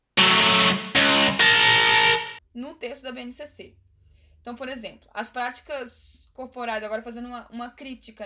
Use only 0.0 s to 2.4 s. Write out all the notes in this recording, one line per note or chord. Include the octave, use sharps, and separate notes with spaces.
F#3 A3
C#2
A#4 A5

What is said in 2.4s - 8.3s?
no texto da BNCC. Então, por exemplo, as práticas corporais, agora fazendo uma, uma crítica